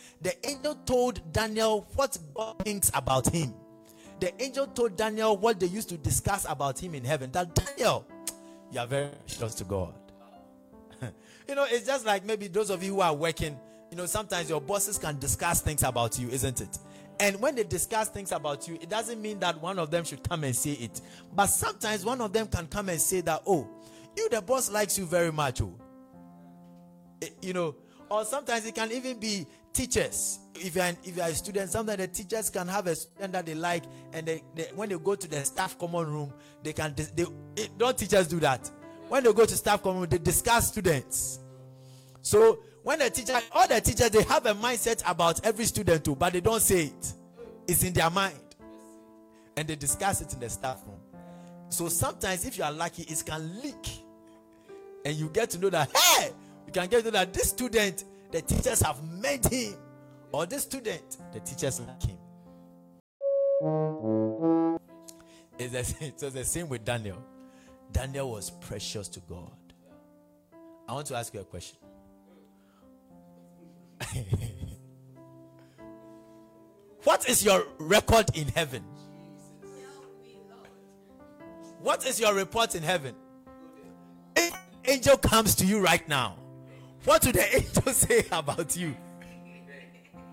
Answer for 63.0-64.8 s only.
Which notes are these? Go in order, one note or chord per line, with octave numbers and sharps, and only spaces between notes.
C#5
D#3
A2
E3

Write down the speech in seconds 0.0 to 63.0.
the angel told Daniel what God thinks about him. The angel told Daniel what they used to discuss about him in heaven. That Daniel, you are very precious to God. you know, it's just like maybe those of you who are working, you know, sometimes your bosses can discuss things about you, isn't it? And when they discuss things about you, it doesn't mean that one of them should come and say it. But sometimes one of them can come and say that, oh, you, the boss likes you very much. Oh. Eh, you know, or sometimes it can even be teachers if you're, an, if you're a student sometimes the teachers can have a student that they like and they, they when they go to the staff common room they can they, they don't teachers do that when they go to staff common room they discuss students so when the teacher all the teachers they have a mindset about every student too but they don't say it it's in their mind and they discuss it in the staff room so sometimes if you are lucky it can leak and you get to know that hey you can get to know that this student, the teachers have made him, or this student, the teachers like him.